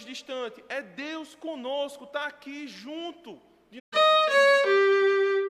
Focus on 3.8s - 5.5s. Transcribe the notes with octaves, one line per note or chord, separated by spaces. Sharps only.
D#5
C#5
G4